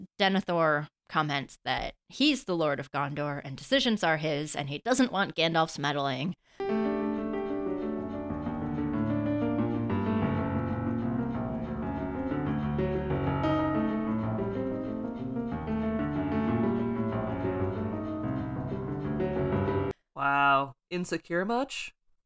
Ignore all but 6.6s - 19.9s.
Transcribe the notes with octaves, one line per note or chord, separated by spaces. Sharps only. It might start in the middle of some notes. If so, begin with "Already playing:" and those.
Already playing: G4
A3
D4
A3
A3
G4
D4
F#3
A3
F#2
D4
D#2
D#2
D3
D3
A2
D4
D4
A#3
A#2
A#2
G2
A3
F#1
F#1
A#2
A#2
A#2
C2
A#3
A#1
D2
D2
F#2
F#2
C4
D3
D2
D2
F#3
F#3
F#1
F#1
D#4
D#4
A3
A3
A2
A#1
G3
C4
D#4
A3
A#3
C3
A#3
D#2
A3
A3
D3
F#2
A3
A#2
G3
G3
A2
A#1
F#2
F#3
G2
A3
D#4
D#4
C2
C2
G1
G3
D3
D2
F#3
F#1
G2
G3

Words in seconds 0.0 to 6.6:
Denethor comments that he's the Lord of Gondor and decisions are his, and he doesn't want Gandalf's meddling.